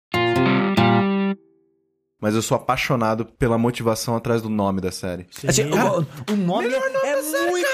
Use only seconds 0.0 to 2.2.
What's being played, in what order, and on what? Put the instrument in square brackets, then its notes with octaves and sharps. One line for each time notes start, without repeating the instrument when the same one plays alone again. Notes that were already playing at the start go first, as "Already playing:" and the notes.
[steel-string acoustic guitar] A#2 [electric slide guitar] F4
[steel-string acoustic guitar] C3
[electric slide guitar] G3
[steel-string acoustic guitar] A#2 [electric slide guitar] G3